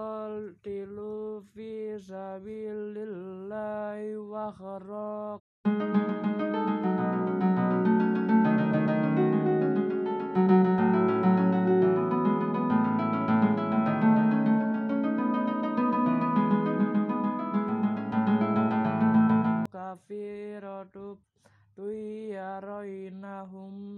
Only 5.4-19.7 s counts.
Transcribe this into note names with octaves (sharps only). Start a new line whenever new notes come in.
G#3
D#4
G#3
G#3
G#3
D#4
A4
G#3
F#3
B2
C#4
C#4
F#3
B2
C#4
A3
C#4
C#4
A3
D#3
D#3
D#3
D#3
C#4
F#4
G#3
F#4
C#4
G#3
C#4
A4
C#4
F#3
F#3
F#3
A2
E4
C#4
F#3
C#4
F#4
F#4
E3
B3
B3
G#3
B3
B3
A2
C#4
E4
C#4
A2
G#3
E4
A2
D#3
A3
D#3
C#4
A3
C#4
C#4
C#4
D#4
B3
D#4
D#4
D#4
B3
B3
E3
B3
G#3
G#3
D#4
G#3
G#3
B3
G#3
E4
G#3
A2
G#3
C#4
A2
G#3
E4
A2
A2
E3
A3
A2
A2
A2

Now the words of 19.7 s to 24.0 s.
kafiratub tuyaroinahum